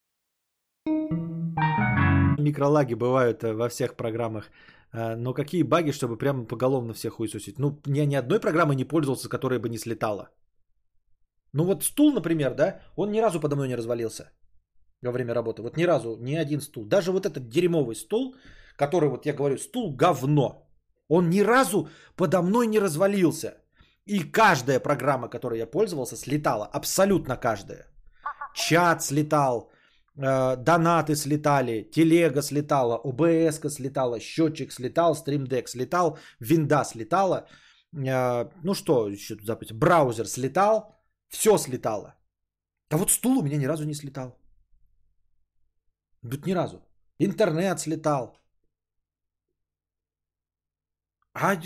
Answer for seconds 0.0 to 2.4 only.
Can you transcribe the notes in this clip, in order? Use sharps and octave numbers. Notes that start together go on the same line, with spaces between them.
D#4
E3
D#3 G5 A#5
B1 G#3 F#5
F#2 C#3 E3